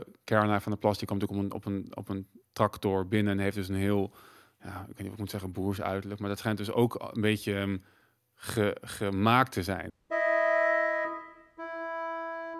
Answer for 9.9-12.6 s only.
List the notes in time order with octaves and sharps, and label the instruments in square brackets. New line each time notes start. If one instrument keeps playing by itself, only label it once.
[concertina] E4 D#5 E5
E4